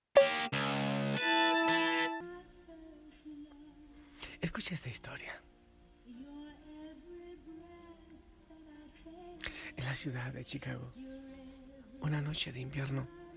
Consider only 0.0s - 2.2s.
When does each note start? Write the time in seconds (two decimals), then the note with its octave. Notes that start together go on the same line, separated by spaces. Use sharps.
0.17 A#3 G4 C#5
0.53 C#2
1.17 E4 B4 A5
1.68 B4 E5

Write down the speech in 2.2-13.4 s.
Escucha esta historia. En la ciudad de Chicago, una noche de invierno,